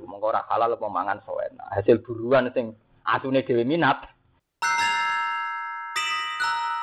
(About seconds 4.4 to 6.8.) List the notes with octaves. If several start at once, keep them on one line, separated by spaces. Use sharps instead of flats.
A#5 E6 F#6 G6 C7
A#5 E6 G#6 A6 F7
D#6 A#6 B6 D7 E7 F#7
A#5 E6 F#6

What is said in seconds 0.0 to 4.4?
Mongko halal apa mangan soet. Nah, hasil buruan sing asune dhewe minat